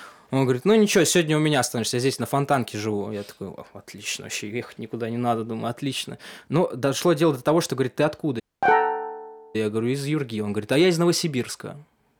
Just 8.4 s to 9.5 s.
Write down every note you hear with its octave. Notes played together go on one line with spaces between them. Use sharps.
A4 F#5 G5 A#5